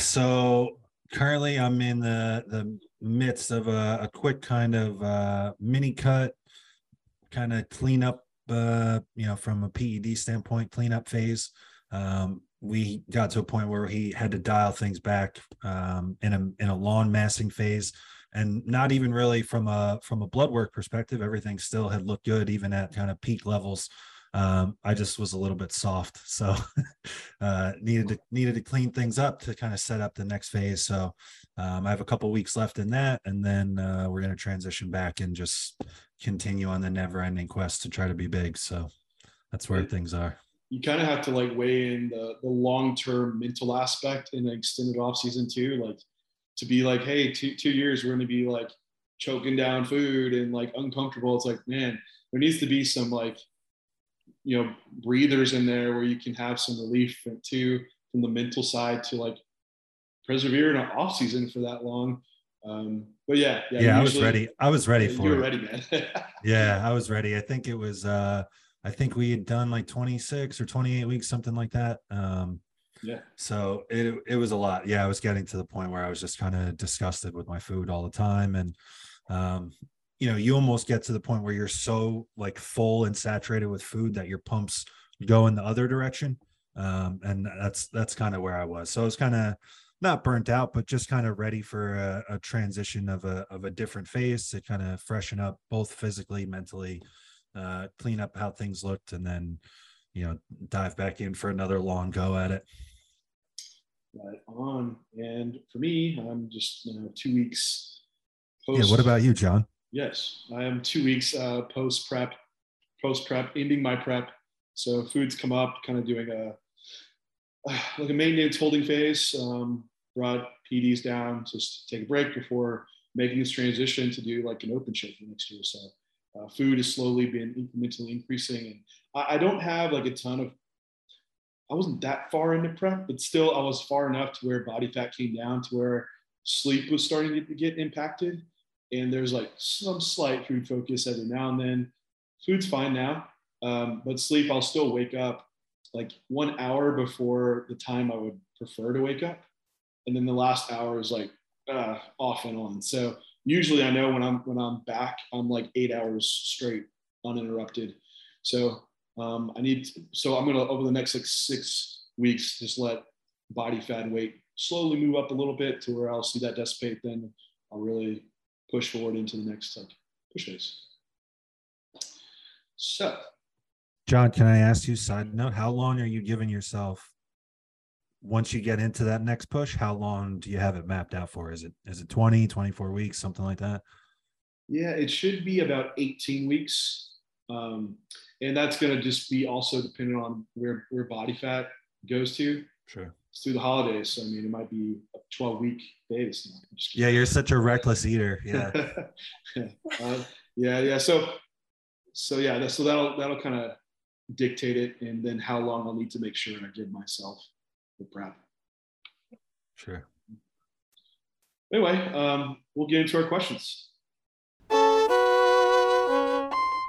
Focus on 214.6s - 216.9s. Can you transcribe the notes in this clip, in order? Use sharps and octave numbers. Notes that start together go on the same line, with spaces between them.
C#4 A4 A5
F#4 B4
C#4
C6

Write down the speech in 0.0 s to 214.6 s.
So currently I'm in the, the midst of a, a quick kind of uh, mini cut, kind of cleanup. uh, you know, from a PED standpoint, cleanup phase. Um, we got to a point where he had to dial things back um, in a in a lawn massing phase, and not even really from a from a blood work perspective. Everything still had looked good, even at kind of peak levels um, I just was a little bit soft, so uh, needed to needed to clean things up to kind of set up the next phase. So um, I have a couple weeks left in that, and then uh, we're going to transition back and just continue on the never-ending quest to try to be big. So that's where things are. You kind of have to like weigh in the the long-term mental aspect in an extended off season too, like to be like, hey, two two years we're going to be like choking down food and like uncomfortable. It's like, man, there needs to be some like you know breathers in there where you can have some relief too from the mental side to like persevere in an off season for that long. Um, but yeah, yeah, yeah I was ready. I was ready for you were ready, man. yeah, I was ready. I think it was. uh I think we had done like 26 or 28 weeks, something like that. Um, yeah. So it it was a lot. Yeah, I was getting to the point where I was just kind of disgusted with my food all the time, and um, you know you almost get to the point where you're so like full and saturated with food that your pumps go in the other direction um, and that's that's kind of where i was so i was kind of not burnt out, but just kind of ready for a, a transition of a of a different phase to kind of freshen up both physically, mentally, uh, clean up how things looked, and then you know dive back in for another long go at it. Right on. And for me, I'm just you know two weeks. Post, yeah. What about you, John? Yes, I am two weeks uh, post prep, post prep, ending my prep. So foods come up, kind of doing a like a maintenance holding phase. Um, brought PEDs down just to take a break before making this transition to do like an open shift for next year. So uh, food has slowly been incrementally increasing, and I, I, don't have like a ton of. I wasn't that far into prep, but still I was far enough to where body fat came down to where sleep was starting to get impacted, and there's like some slight food focus every now and then. Food's fine now, um, but sleep I'll still wake up like one hour before the time I would prefer to wake up and then the last hour is like uh, off and on. So usually I know when I'm when I'm back, I'm like eight hours straight uninterrupted. So um, I need so I'm gonna over the next like six weeks just let body fat weight slowly move up a little bit to where I'll see that dissipate. Then I'll really push forward into the next like push phase. So, John, can I ask you side note? How long are you giving yourself once you get into that next push? How long do you have it mapped out for? Is it is it 20 24 weeks something like that? Yeah it should be about 18 weeks. Um, and that's going to just be also dependent on where where body fat goes to. Sure it's through the holidays so i mean it might be a 12 week phase yeah you're such a reckless eater yeah uh, yeah yeah so so yeah so that'll that'll kind of dictate it and then how long i'll need to make sure i give myself the prep. Sure. Anyway, um, we'll get into our questions.